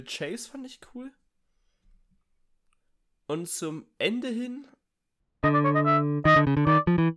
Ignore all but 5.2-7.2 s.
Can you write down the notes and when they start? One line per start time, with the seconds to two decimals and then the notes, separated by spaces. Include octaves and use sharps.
5.43 D3 D#5
5.54 D5
5.64 C#5
5.75 D#5
5.85 E5
6.25 D#3 D#5
6.36 D3
6.47 C#3
6.57 D3
6.67 D#3 D5
6.87 F3
6.98 E3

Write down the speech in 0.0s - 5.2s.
Chase fand ich cool. Und zum Ende hin,